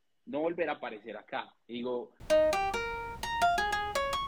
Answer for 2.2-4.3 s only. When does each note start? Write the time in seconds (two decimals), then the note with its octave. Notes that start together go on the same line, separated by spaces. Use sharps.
2.30 D#4
2.53 G4
2.74 A#4
3.23 A#5
3.42 F5
3.58 G#4
3.72 G#4
3.95 C#5
4.13 C#6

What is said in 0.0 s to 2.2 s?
no volver a aparecer acá. digo,